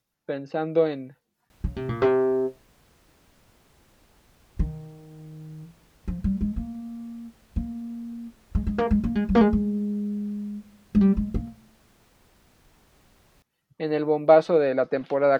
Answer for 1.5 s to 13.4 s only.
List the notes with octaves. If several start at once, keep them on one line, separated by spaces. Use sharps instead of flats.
C#3
C3
A#2
C3
D#3
F3
G3
G#3
A#3
A#3
G#3
G#3
A#3
G#3
A#3
G#3
G3
A#3
G#3
G#3
G#3
G3
G#3
A#3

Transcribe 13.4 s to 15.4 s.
en el bombazo de la temporada.